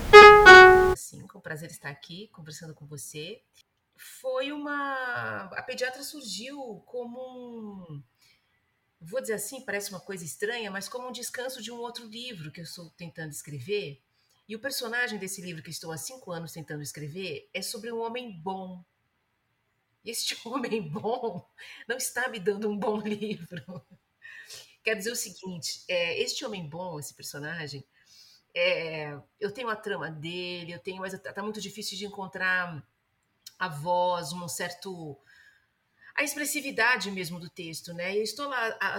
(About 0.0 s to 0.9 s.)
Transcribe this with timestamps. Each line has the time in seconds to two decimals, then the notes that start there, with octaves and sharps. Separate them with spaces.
0.14 G#4
0.46 F#4